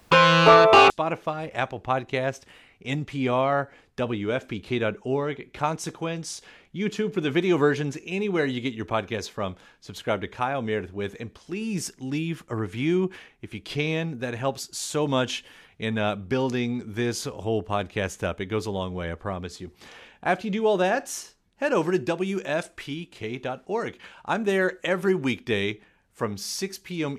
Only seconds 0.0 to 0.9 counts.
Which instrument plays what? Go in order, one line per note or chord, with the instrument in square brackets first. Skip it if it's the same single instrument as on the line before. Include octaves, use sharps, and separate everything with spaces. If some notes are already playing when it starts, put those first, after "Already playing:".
[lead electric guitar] E3 [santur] C5
[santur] A4 E5 D6
[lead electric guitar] F#2 C#4 [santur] G4 F#5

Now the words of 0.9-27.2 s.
Spotify, Apple Podcast, NPR, WFPK.org, Consequence, YouTube for the video versions, anywhere you get your podcast from. Subscribe to Kyle Meredith with, and please leave a review if you can. That helps so much in uh, building this whole podcast up. It goes a long way, I promise you. After you do all that, head over to WFPK.org. I'm there every weekday from 6 p.m.